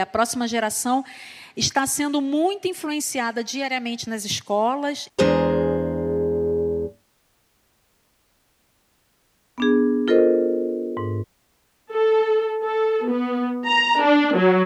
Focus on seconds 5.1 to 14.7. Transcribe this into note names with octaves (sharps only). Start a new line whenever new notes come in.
E2 G#3 D4 G#4 C5 A#5
B3 D4 G#4
F4 A4 A#4 C5 D#5
G#2
A4
A4
B3
A#5
D4
F#3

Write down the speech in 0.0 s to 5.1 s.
a próxima geração está sendo muito influenciada diariamente nas escolas